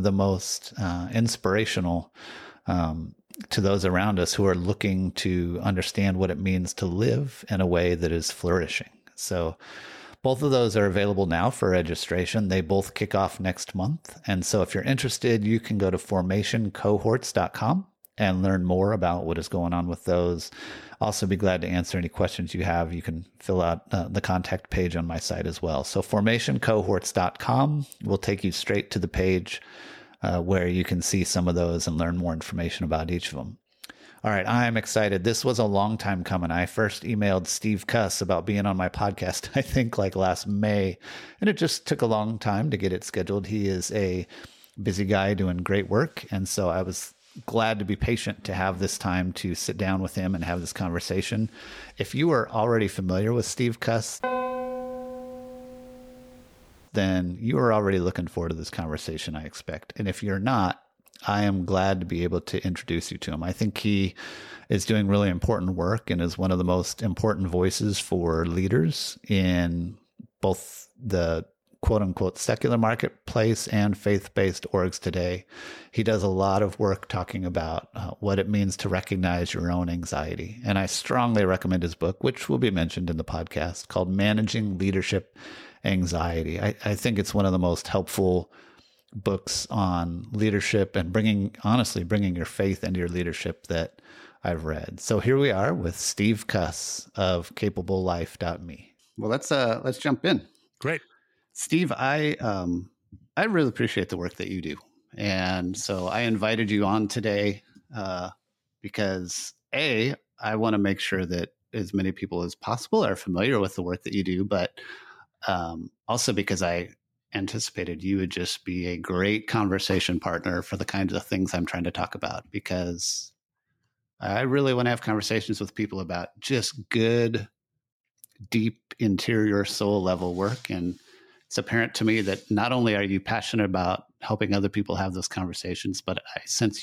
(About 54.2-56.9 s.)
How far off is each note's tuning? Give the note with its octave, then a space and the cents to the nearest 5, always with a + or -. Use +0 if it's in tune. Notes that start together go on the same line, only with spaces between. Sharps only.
B3 +0 C5 -40 F#5 +35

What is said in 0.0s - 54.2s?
the most uh, inspirational um, to those around us who are looking to understand what it means to live in a way that is flourishing. So both of those are available now for registration. They both kick off next month. And so if you're interested, you can go to formationcohorts.com and learn more about what is going on with those. Also be glad to answer any questions you have. You can fill out uh, the contact page on my site as well. So formationcohorts.com will take you straight to the page uh, where you can see some of those and learn more information about each of them. All right, I'm excited. This was a long time coming. I first emailed Steve Cuss about being on my podcast, I think like last May, and it just took a long time to get it scheduled. He is a busy guy doing great work. And so I was glad to be patient to have this time to sit down with him and have this conversation. If you are already familiar with Steve Cuss,